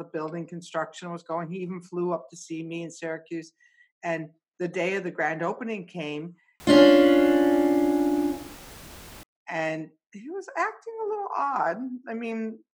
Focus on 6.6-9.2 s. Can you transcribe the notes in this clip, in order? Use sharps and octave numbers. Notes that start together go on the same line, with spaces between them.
C#4 D4 F4